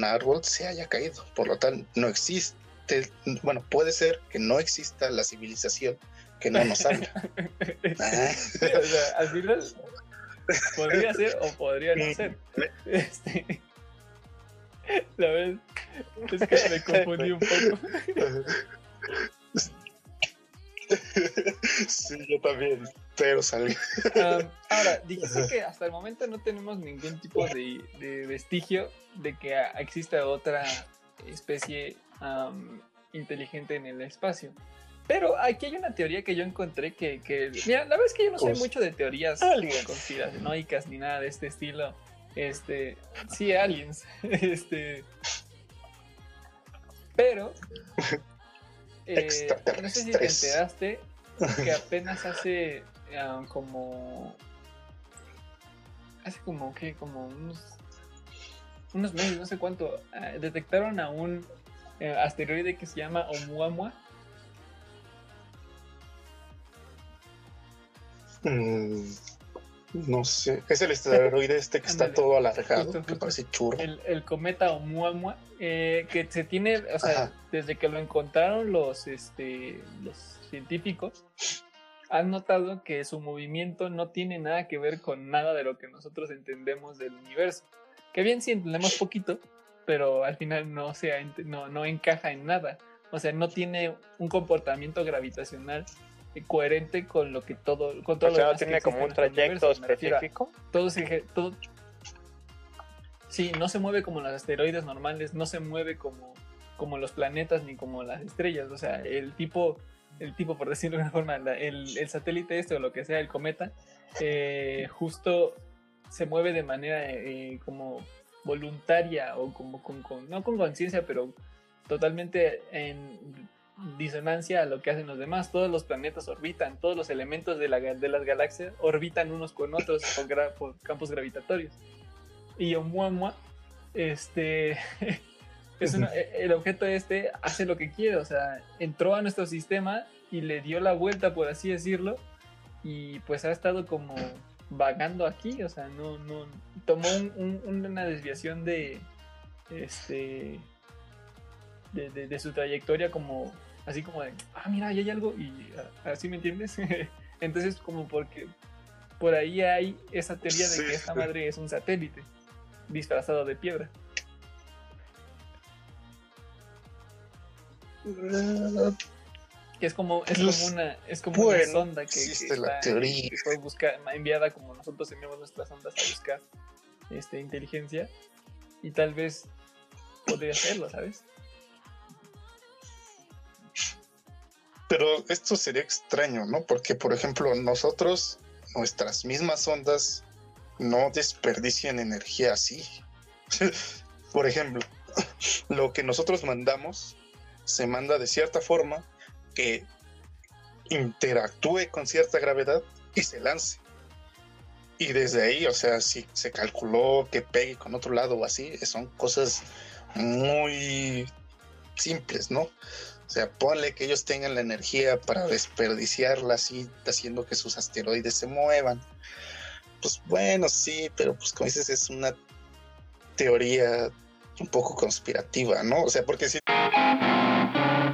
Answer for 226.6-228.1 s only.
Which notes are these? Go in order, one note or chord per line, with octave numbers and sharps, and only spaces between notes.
G#4 A#4 F5
C4 E5 G#5
B2 G3 C4 E4 F4
C#3 D4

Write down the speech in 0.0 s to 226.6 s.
árbol se haya caído. Por lo tanto, no existe. Bueno, puede ser que no exista la civilización que no nos habla. Ah, Sí, o sea, al final podría ser o podría no ser. Este, la verdad es que me confundí un poco. sí, yo también, pero salí. Um, ahora, dijiste que hasta el momento no tenemos ningún tipo de, de vestigio de que exista otra especie um, inteligente en el espacio. Pero aquí hay una teoría que yo encontré que, que- mira, la verdad es que yo no soy Pues, mucho de teorías conspiranoicas ni nada de este estilo. Este, sí, aliens. Este, pero eh, no sé si te enteraste que apenas hace ah, como hace como que como unos unos meses no sé cuánto ah, detectaron a un eh, asteroide que se llama Oumuamua. Mm, no sé. Es el esteroide este que está todo alargado, Justo, que parece churro. el, el cometa Oumuamua eh, que se tiene o sea Ajá. desde que lo encontraron los este los científicos han notado que su movimiento no tiene nada que ver con nada de lo que nosotros entendemos del universo. Que bien sí entendemos poquito, pero al final no, sea, no, no encaja en nada. O sea, no tiene un comportamiento gravitacional coherente con lo que todo, con todo O sea, lo no tiene como un trayecto específico. todo se todo sí no se mueve como los asteroides normales no se mueve como como los planetas ni como las estrellas o sea el tipo el tipo por decirlo de una forma el, el satélite este o lo que sea el cometa eh, justo se mueve de manera eh, como voluntaria o como con, con- no con conciencia pero totalmente en disonancia a lo que hacen los demás. Todos los planetas orbitan, todos los elementos de, la, de las galaxias orbitan unos con otros por, gra- por campos gravitatorios. Y Oumuamua, este, es una- el objeto este hace lo que quiere, o sea, entró a nuestro sistema y le dio la vuelta, por así decirlo, y pues ha estado como vagando aquí, o sea, no, no, tomó un- un- una desviación de, este, de, de- de su trayectoria como así como de, ah, mira, ahí hay algo y ah, así me entiendes. Entonces como porque por ahí hay esa teoría de Sí, que esta madre es un satélite disfrazado de piedra. Que es como, es Pues, como una, es como bueno, una sonda que, que la está- teoría. que fue buscar, enviada como nosotros enviamos nuestras ondas a buscar este, inteligencia. Y tal vez podría hacerlo, ¿sabes? Pero esto sería extraño, ¿no? Porque, por ejemplo, nosotros, nuestras mismas ondas, no desperdician energía así. por ejemplo, lo que nosotros mandamos se manda de cierta forma que interactúe con cierta gravedad y se lance. Y desde ahí, o sea, si se calculó que pegue con otro lado o así, son cosas muy simples, ¿no? O sea, ponle que ellos tengan la energía para desperdiciarla así, haciendo que sus asteroides se muevan. Pues bueno, sí, pero pues como dices, es una teoría un poco conspirativa, ¿no? O sea, porque si